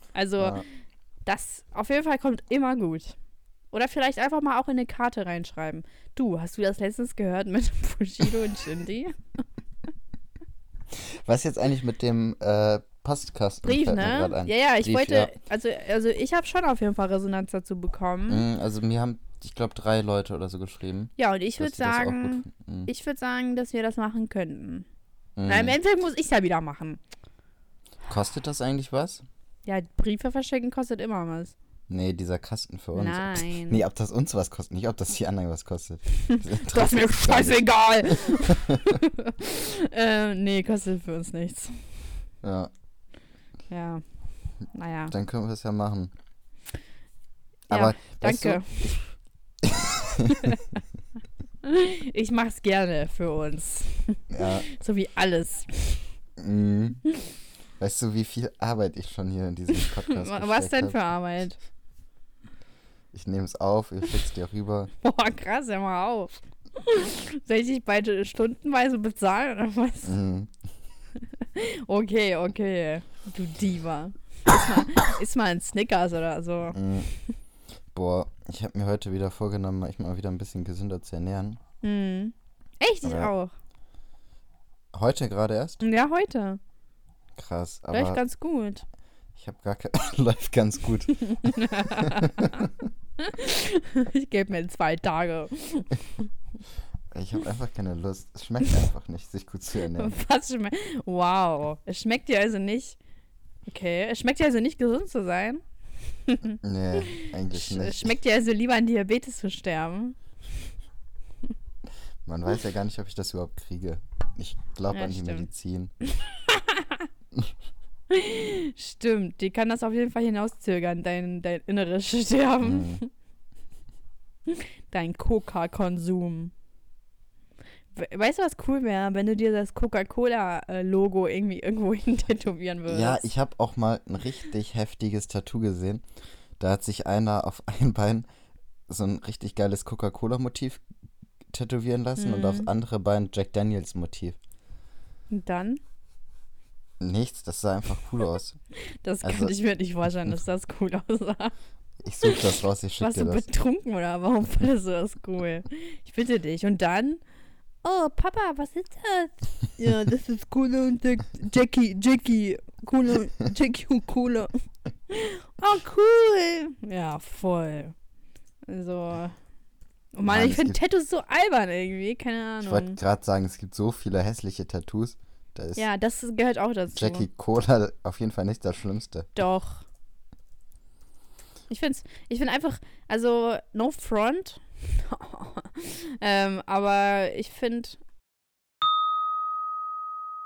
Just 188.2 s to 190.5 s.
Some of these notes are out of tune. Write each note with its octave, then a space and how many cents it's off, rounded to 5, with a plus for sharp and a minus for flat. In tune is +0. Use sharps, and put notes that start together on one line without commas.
D#6 +20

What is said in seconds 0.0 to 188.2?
Also, Ja. das auf jeden Fall kommt immer gut. Oder vielleicht einfach mal auch in eine Karte reinschreiben. Du, hast du das letztens gehört mit Bushido und Shindy? Was jetzt eigentlich mit dem äh, Postkasten? Brief, ne? Ja, ja, ich Brief, wollte, ja. also, also ich habe schon auf jeden Fall Resonanz dazu bekommen. Mhm, Also mir haben, ich glaube, drei Leute oder so geschrieben. Ja, und ich würde sagen. Mhm. ich würde sagen, dass wir das machen könnten. Mhm. Na, im Endeffekt muss ich es ja wieder machen. Kostet das eigentlich was? Ja, Briefe verschicken kostet immer was. Nee, dieser Kasten für uns. Nein. Nee, ob das uns was kostet, nicht ob das die anderen was kostet. Das ist mir scheißegal. äh, nee, kostet für uns nichts. Ja, Ja. Naja. dann können wir es ja machen. Ja, Aber weißt Danke. ich mach's gerne für uns. Du, ja, So wie alles. mhm. Weißt du, wie viel Arbeit ich schon hier in diesem Podcast Was denn für? Arbeit? Ich nehme es auf, ich schick's dir rüber. Boah, krass, hör mal auf. Soll ich dich beide stundenweise bezahlen oder was? Mhm. Okay, okay. Du Diva. Iss mal, mal ein Snickers oder so. Mhm. Boah, ich habe mir heute wieder vorgenommen, mich mal wieder ein bisschen gesünder zu ernähren. Hm. Echt, ich auch. Heute gerade erst? Ja, heute. Krass, Läuft aber ganz gut. ich habe gar kein. läuft ganz gut. Ich gebe mir zwei Tage. Ich habe einfach keine Lust. Es schmeckt einfach nicht, sich gut zu ernähren. Was schmeckt? Wow. Es schmeckt dir also nicht. Okay. Es schmeckt dir also nicht gesund zu sein. Nee, eigentlich Sch- Es nicht. schmeckt dir also lieber an Diabetes zu sterben. Man weiß ja gar nicht, ob ich das überhaupt kriege. Ich glaube Ja, an die stimmt. Medizin. Stimmt, die kann das auf jeden Fall hinauszögern, dein, dein inneres Sterben. Mhm. Dein Coca-Konsum. We weißt du, was cool wäre, wenn du dir das Coca-Cola-Logo irgendwie irgendwo hin tätowieren würdest? Ja, ich habe auch mal ein richtig heftiges Tattoo gesehen. Da hat sich einer auf ein Bein so ein richtig geiles Coca-Cola-Motiv tätowieren lassen und Mhm. aufs andere Bein Jack Daniels-Motiv. Und dann? Nichts, das sah einfach cool aus. Das Also- könnte ich mir nicht vorstellen, dass das cool aussah. Ich suche das raus, ich schicke Warst dir du das. betrunken oder warum fandest du das cool? Ich bitte dich. Und dann? Oh, Papa, was ist das? Ja, das ist Cola und Jack Jackie, Jackie, Cola, Jackie und Cola. Oh, cool. Ja, voll. Also. Oh Mann, Mann, ich finde Tattoos so albern irgendwie, keine Ich wollte Ahnung. gerade sagen, es gibt so viele hässliche Tattoos. Da Ja, das gehört auch dazu. Jackie Cola auf jeden Fall nicht das Schlimmste. Doch. Ich finde ich find einfach, also no front. ähm, aber ich finde,